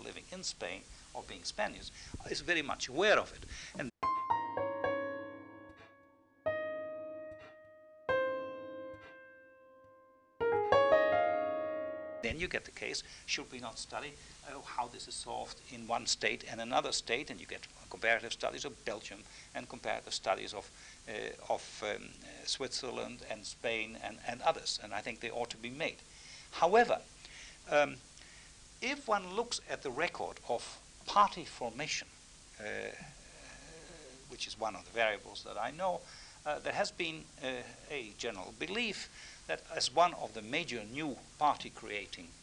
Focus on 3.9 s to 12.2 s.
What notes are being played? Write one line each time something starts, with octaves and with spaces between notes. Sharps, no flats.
C6
A#5
C#5
C#5
D#5
C5
A#4
G#4
C#5
D#5
F5